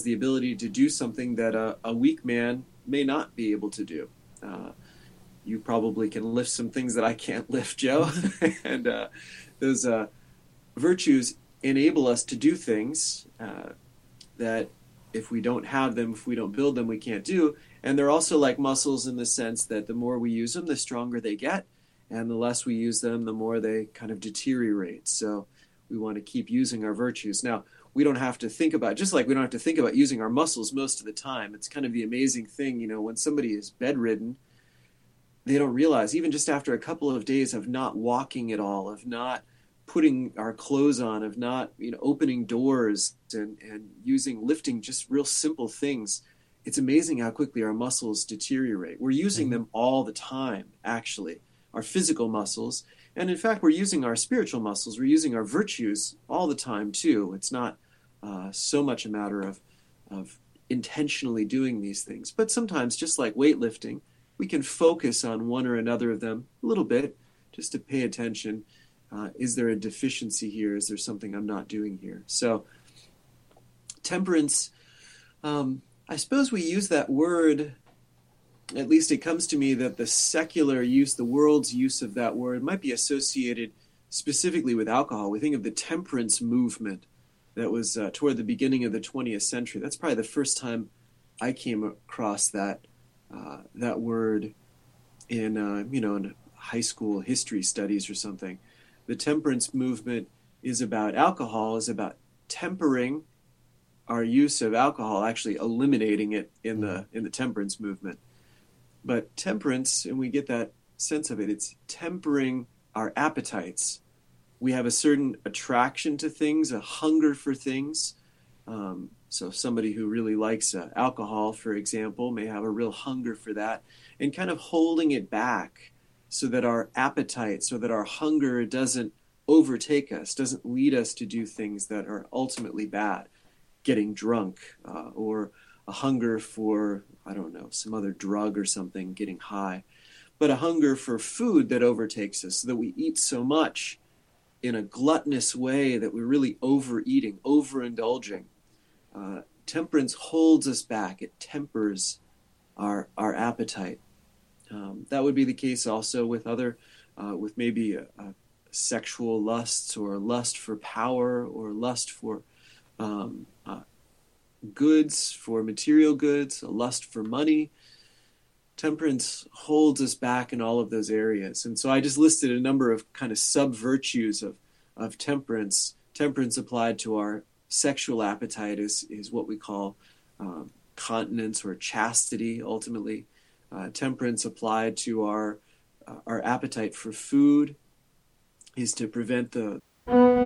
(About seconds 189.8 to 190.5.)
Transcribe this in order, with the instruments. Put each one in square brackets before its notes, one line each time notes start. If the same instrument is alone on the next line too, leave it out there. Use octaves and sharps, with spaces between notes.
[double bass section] B3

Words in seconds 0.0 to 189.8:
the ability to do something that a, a weak man may not be able to do. Uh, you probably can lift some things that I can't lift, Joe. and uh, those uh, virtues enable us to do things uh, that if we don't have them, if we don't build them, we can't do. And they're also like muscles in the sense that the more we use them, the stronger they get. And the less we use them, the more they kind of deteriorate. So we want to keep using our virtues. Now, we don't have to think about just like we don't have to think about using our muscles most of the time. It's kind of the amazing thing, you know, when somebody is bedridden, they don't realize even just after a couple of days of not walking at all, of not putting our clothes on, of not, you know, opening doors and and using lifting just real simple things. It's amazing how quickly our muscles deteriorate. We're using mm-hmm. them all the time, actually. Our physical muscles and in fact, we're using our spiritual muscles, we're using our virtues all the time too. It's not uh, so much a matter of, of intentionally doing these things. But sometimes, just like weightlifting, we can focus on one or another of them a little bit just to pay attention. Uh, is there a deficiency here? Is there something I'm not doing here? So, temperance, um, I suppose we use that word at least it comes to me that the secular use, the world's use of that word, might be associated specifically with alcohol. We think of the temperance movement that was uh, toward the beginning of the 20th century. That's probably the first time I came across that uh, that word in uh, you know in high school history studies or something. The temperance movement is about alcohol, is about tempering our use of alcohol, actually eliminating it in the mm-hmm. in the temperance movement. But temperance, and we get that sense of it, it's tempering our appetites. We have a certain attraction to things, a hunger for things. Um, so, somebody who really likes uh, alcohol, for example, may have a real hunger for that, and kind of holding it back so that our appetite, so that our hunger doesn't overtake us, doesn't lead us to do things that are ultimately bad, getting drunk uh, or a hunger for, I don't know, some other drug or something, getting high, but a hunger for food that overtakes us, so that we eat so much in a gluttonous way that we're really overeating, overindulging. Uh, temperance holds us back, it tempers our, our appetite. Um, that would be the case also with other, uh, with maybe a, a sexual lusts or lust for power or lust for um, uh, goods, for material goods, a lust for money. Temperance holds us back in all of those areas. And so I just listed a number of kind of sub virtues of, of temperance. Temperance applied to our sexual appetite is, is what we call um, continence or chastity, ultimately. Uh, temperance applied to our, uh, our appetite for food is to prevent the,